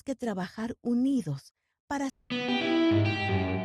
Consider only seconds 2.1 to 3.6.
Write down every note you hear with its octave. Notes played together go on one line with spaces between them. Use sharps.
B3
G4
E4
G#2
G4
F#2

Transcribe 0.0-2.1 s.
que trabajar unidos para